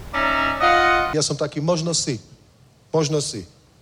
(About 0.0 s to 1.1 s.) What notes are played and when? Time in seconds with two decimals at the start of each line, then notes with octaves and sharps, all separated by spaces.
0.13 C#4 D#4 D5 E5 A5 A#5
0.60 F4 D#5 F#5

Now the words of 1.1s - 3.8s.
ja som taký, možno si. Možno si.